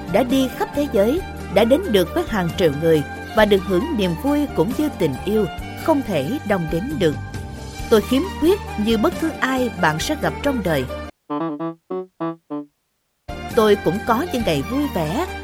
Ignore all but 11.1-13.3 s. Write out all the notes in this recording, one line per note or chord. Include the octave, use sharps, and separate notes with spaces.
D3
E3
D3
E3
F#3
E3
D3